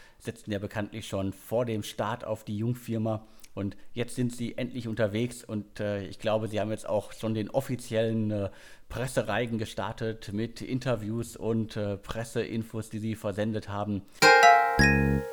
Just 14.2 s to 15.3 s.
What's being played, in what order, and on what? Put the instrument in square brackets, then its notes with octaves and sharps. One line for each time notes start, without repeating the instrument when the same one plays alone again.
[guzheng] A#4 C5 [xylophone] G5 G#5
[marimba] F5 [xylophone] G#5 E6 B6
[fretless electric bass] C#2 [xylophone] G#6 A#6 D#7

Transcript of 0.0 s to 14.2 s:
setzten ja bekanntlich schon vor dem Start auf die Jungfirma. Und jetzt sind sie endlich unterwegs und äh, ich glaube, sie haben jetzt auch schon den offiziellen äh, Pressereigen gestartet mit Interviews und äh, Presseinfos, die sie versendet haben.